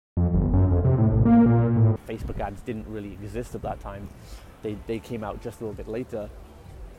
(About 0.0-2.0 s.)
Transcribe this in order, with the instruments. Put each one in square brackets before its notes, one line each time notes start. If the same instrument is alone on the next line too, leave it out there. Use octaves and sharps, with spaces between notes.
[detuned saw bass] F2
G1
F#2
F2
C3
A2
A1
A#3
A#2
A2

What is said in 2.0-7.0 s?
Facebook ads didn't really exist at that time. They, they came out just a little bit later.